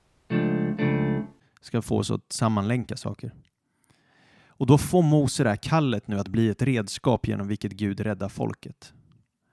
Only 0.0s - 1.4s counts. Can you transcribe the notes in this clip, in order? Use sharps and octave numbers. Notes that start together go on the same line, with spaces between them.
C#2 C#3 F3 A3 D4
C#2 C#3 F3 A3 D4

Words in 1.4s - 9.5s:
ska få oss att sammanlänka saker. Och då får Mose det här kallet nu att bli ett redskap genom vilket Gud räddar folket.